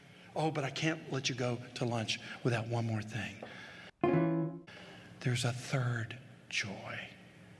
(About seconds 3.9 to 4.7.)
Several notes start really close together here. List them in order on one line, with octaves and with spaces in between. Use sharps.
F4 C#4 E3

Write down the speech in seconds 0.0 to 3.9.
Oh, but I can't let you go to lunch without one more thing.